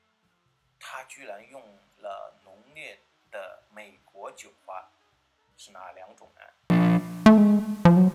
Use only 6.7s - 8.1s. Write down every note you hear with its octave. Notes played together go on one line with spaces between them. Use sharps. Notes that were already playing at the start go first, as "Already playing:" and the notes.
Already playing: F3 D4
A3
G#3
F3
F#3